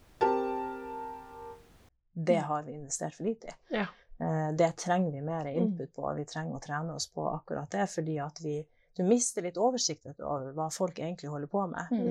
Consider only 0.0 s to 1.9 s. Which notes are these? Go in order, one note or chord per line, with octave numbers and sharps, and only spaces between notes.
C4 G4 A#4 A5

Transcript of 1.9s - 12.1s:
det mm. har vi investert for lite i. Ja. Eh, det trenger vi mer mm. input på, og vi trenger å trene oss på akkurat det. fordi at vi du mister litt oversikt over hva folk egentlig holder på med, mm.